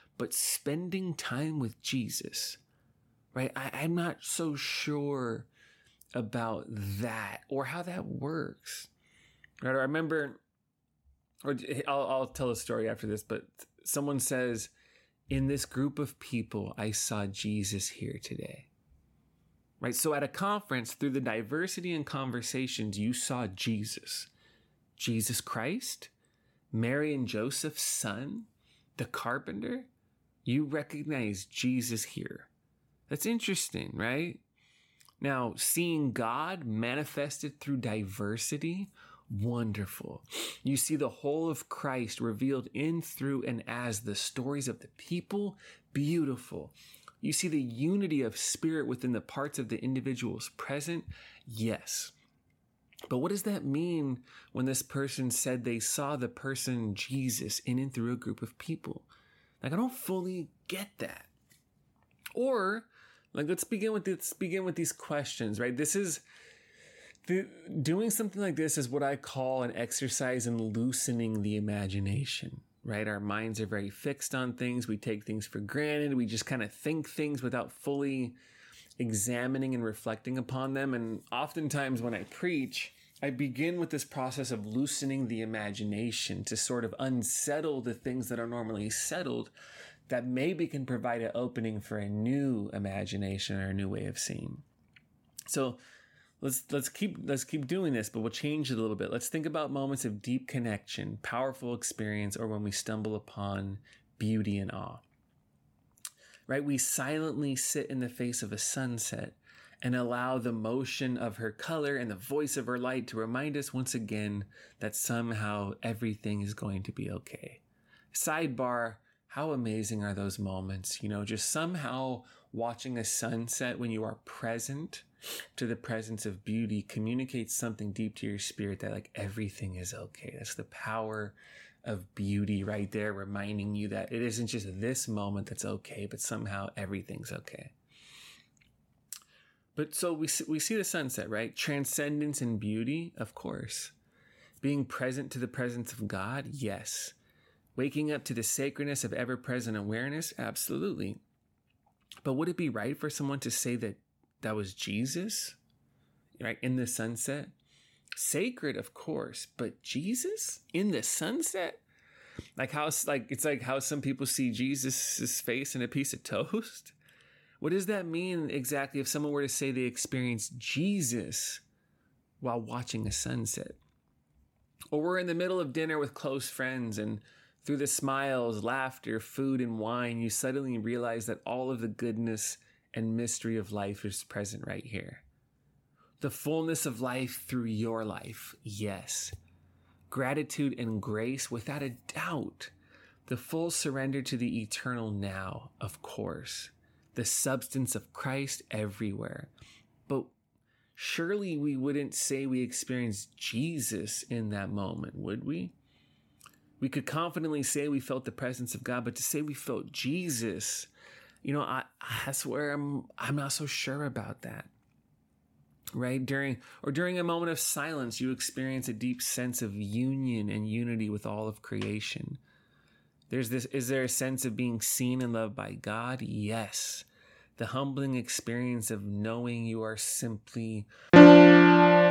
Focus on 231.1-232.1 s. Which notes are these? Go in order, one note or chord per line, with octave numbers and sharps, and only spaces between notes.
F3 D4